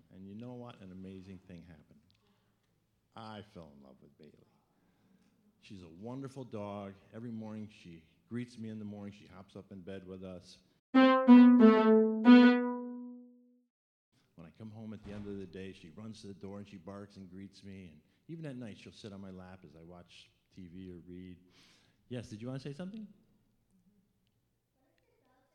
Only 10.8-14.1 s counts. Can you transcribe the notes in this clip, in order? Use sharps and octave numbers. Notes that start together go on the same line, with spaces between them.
C4
B3
A3
B3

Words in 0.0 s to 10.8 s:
And you know what? An amazing thing happened. I fell in love with Bailey. She's a wonderful dog. Every morning she greets me in the morning. She hops up in bed with us.